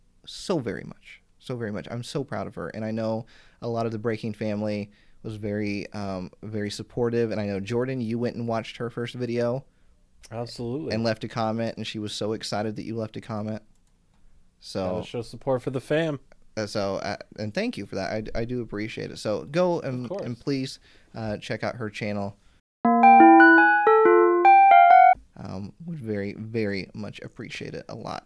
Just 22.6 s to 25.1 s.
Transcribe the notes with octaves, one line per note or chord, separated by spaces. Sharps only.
A#3
G5
E4
F#6
G#5
A4
F4
G5
F5
F#5